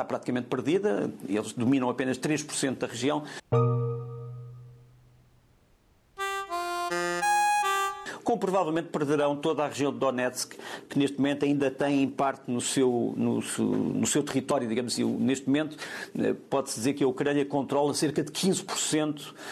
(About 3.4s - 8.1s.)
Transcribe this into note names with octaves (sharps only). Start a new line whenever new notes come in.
B2 A#4 D6 D#6
G4
F4
F3
G#5
G4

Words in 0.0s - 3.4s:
praticamente perdida, eles dominam apenas 3% da região,